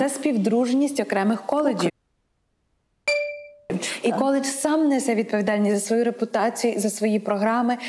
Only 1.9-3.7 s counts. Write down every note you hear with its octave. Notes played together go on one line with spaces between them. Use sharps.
D5 D7